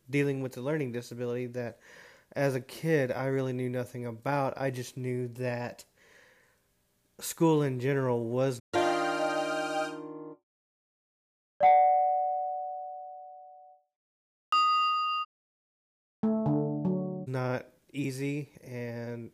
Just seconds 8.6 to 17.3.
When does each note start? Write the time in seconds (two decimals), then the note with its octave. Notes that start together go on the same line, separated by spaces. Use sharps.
8.73 D#3 D4 F4 D#5 G5 F6
11.60 D5 F#5
14.52 D#6
16.23 A3
16.46 D3
16.85 F#3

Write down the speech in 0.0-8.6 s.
dealing with a learning disability that as a kid I really knew nothing about. I just knew that school in general was